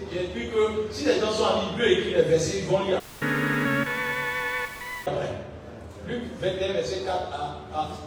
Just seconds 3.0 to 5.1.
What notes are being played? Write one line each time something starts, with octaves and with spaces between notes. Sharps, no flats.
D3 A3 B3 C#4 G#4 A#4
C#3 A3 A#3 C#4 C#5
B4 A5 C#6
B5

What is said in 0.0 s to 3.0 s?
J'ai vu que si les gens sont en libre, écrit les versets, ils vont lire